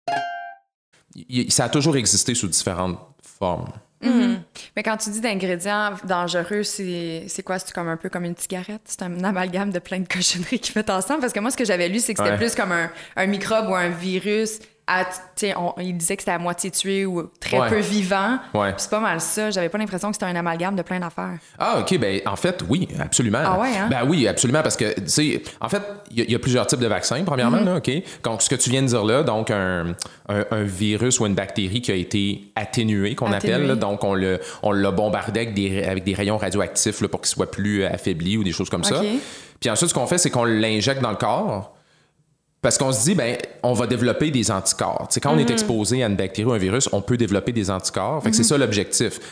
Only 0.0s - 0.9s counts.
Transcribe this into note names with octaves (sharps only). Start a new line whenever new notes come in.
F5 G5 G#5